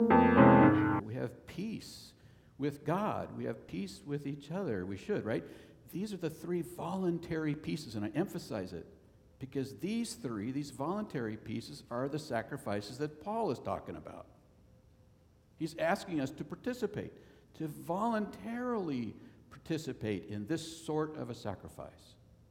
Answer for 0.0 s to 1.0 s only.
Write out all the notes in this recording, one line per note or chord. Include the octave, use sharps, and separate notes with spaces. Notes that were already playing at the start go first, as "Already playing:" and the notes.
Already playing: A3 A#3
F2 B3
C3 E3 G#3 C#4
G#2 D#4